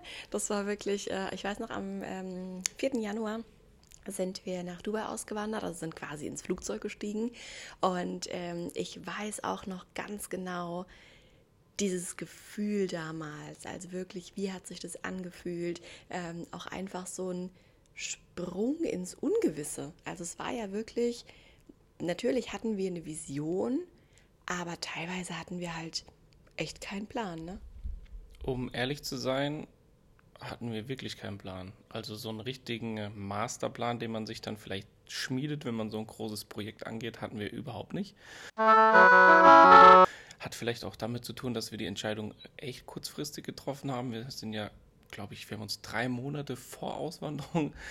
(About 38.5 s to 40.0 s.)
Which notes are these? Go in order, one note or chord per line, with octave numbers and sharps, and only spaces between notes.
A3
A4
A3
F#3 B4
F#3
E4
C#4
F#3
A4
F#3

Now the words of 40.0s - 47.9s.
Hat vielleicht auch damit zu tun, dass wir die Entscheidung echt kurzfristig getroffen haben. Wir sind ja, glaube ich, wir haben uns drei Monate vor Auswanderung